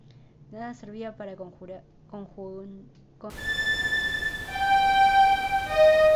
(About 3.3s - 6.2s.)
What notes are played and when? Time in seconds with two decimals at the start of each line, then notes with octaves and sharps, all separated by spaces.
3.42 A6
4.50 G5
5.72 D#5